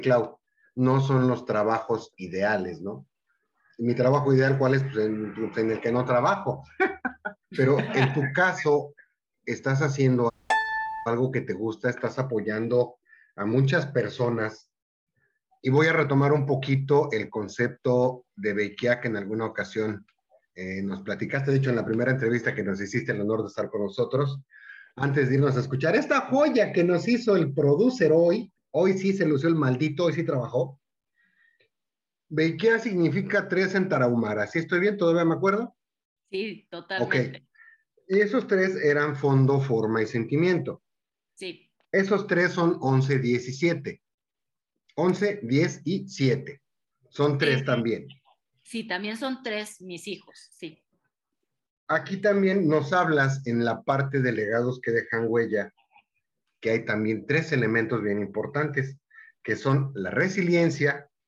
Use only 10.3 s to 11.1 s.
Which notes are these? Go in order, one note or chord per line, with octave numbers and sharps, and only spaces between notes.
A5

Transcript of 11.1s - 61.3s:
algo que te gusta, estás apoyando a muchas personas. Y voy a retomar un poquito el concepto de Beikia que en alguna ocasión eh, nos platicaste, de hecho en la primera entrevista que nos hiciste el honor de estar con nosotros, antes de irnos a escuchar esta joya que nos hizo el producer hoy, hoy sí se lució el maldito, hoy sí trabajó. Beikia significa tres en Tarahumara, ¿sí estoy bien? ¿Todavía me acuerdo? Sí, totalmente. Ok. Y esos tres eran fondo, forma y sentimiento. Sí, Esos tres son 11, 10 y 7. 11, 10 y 7. Son tres Sí. también. sí, también son tres mis hijos, sí. Aquí también nos hablas en la parte de legados que dejan huella, que hay también tres elementos bien importantes, que son la resiliencia,